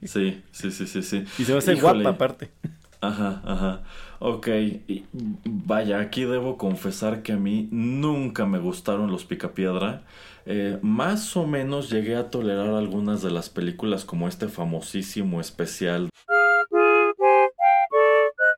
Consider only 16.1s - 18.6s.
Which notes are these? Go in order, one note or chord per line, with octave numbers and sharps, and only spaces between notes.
G#4 F5 F6
F4 G#4
G4 C5 G#5
F5 G5
A4 D5 C#6
C5 D#5 F#6